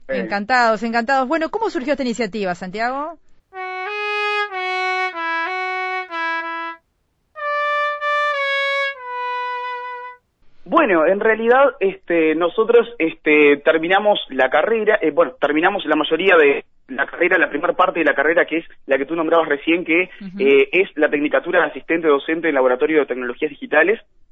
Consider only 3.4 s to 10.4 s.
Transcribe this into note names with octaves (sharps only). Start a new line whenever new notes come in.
F#4
G#4
F#4
E4
F#4
E4
E4
D5
D5
C#5
B4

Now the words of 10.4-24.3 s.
Bueno, en realidad este, nosotros este, terminamos la carrera, eh, bueno, terminamos la mayoría de la carrera, la primera parte de la carrera que es la que tú nombrabas recién, que eh, es la Tecnicatura de Asistente Docente en Laboratorio de Tecnologías Digitales.